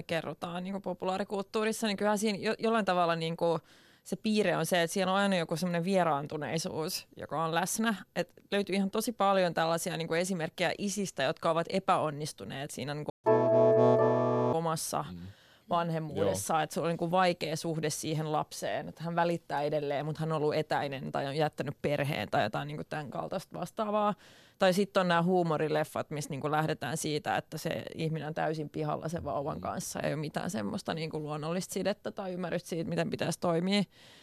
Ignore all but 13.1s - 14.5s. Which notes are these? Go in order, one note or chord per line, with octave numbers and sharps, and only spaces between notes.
B2 A3 E4 A4
B2
B2
B2 E4 A4 D5